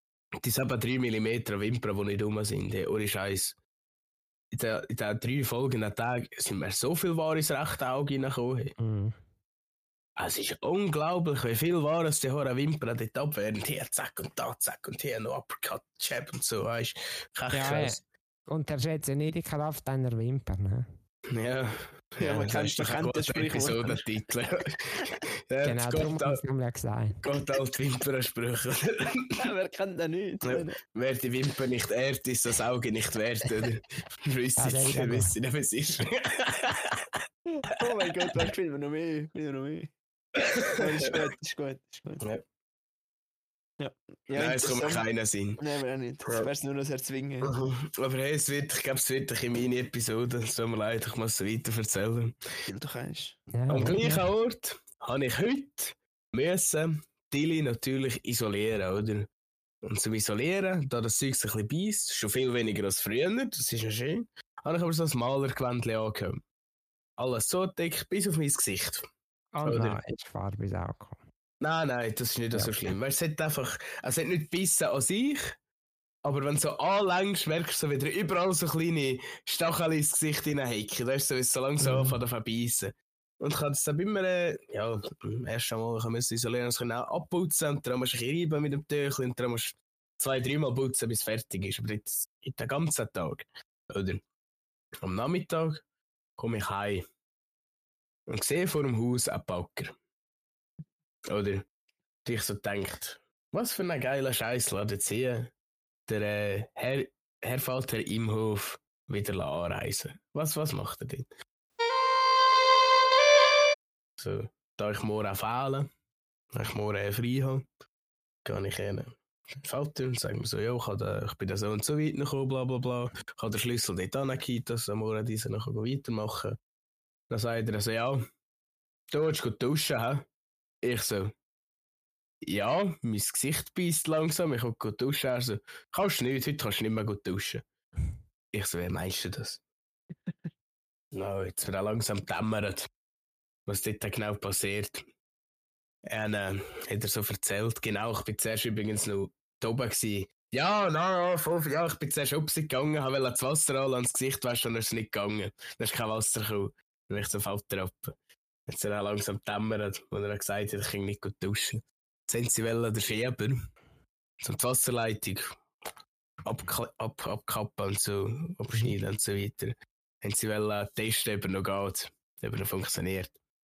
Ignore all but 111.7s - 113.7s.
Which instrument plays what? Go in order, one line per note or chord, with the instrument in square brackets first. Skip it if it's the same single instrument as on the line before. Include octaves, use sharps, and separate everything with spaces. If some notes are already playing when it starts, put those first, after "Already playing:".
[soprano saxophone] A#4
C5
C5
D5
C5
D5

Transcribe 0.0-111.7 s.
die sind eben 3 mm Wimpern, die nicht rum sind, äh, ohne Scheiß. In den, in den drei folgenden Tagen sind mir so viel Ware ins rechte Auge reingekommen. hey. Mhm. Es ist unglaublich, wie viel aus den hohen Wimpern dort abwehren. Hier, zack und da, zack und hier noch Uppercut, Jab und so, weißt du. Echt Ja, krass. Unterschätze nicht die Kraft deiner Wimpern. Ne? Ja, Ja, man man ein kennt das. Episodentitel. ja, Genau, Gott, darum ich es nämlich gesagt. Gott alt Wimpernsprüche. Wer kennt den nicht? Ja. Wer die Wimper nicht ehrt, ist das Auge nicht wert, oder? Wisst Ja, der ihr, wieder wisst ihr, nicht, was ist? Oh mein Gott, da spielen wir noch mehr. Spielen wir noch mehr. Ja, das ist gut, das ist gut, ist gut. Ja. Ja, Nein, es kommt keiner Sinn. Nein, aber auch nicht. Das Ja. wäre es nur noch erzwingen. Aber hey, es wird, ich glaube, es wird eine Mini-Episode. Es tut mir leid, ich muss es weiter erzählen. Weil du kannst. Ja, Am ja. gleichen Ort habe ich heute müssen Tilly natürlich isolieren, oder? Und zum Isolieren, da das Zeug sich ein bisschen beißt, schon viel weniger als früher, das ist ja schön, habe ich aber so ein Malergewändchen angehört. Alles so dick, bis auf mein Gesicht. Oh Oder- nein, jetzt Farbe ist auch gekommen. Nein, nein, das ist nicht Ja. so schlimm. Weißt, es hat einfach, es hat nicht bissen an sich, aber wenn du so anlängst, merkst du so wieder überall so kleine Stacheln ins Gesicht hineinhacken. Weißt du, so, so langsam Mhm. anfängt zu beißen. Und ich habe es dann mir, äh, ja, beim ersten Mal ich musste isolieren, das können auch abputzen und dann musst du ein reiben mit dem Tüchlein und dann musst du zwei, dreimal putzen, bis es fertig ist. Aber jetzt, in den ganzen Tag, oder? Am Nachmittag komme ich heim und sehe vor dem Haus einen Backer. Oder? Und ich so denkt, was für ein geiler Scheiß laden sie der äh, Herr, Herr Vater Imhof wieder anreisen. Was, was macht er denn?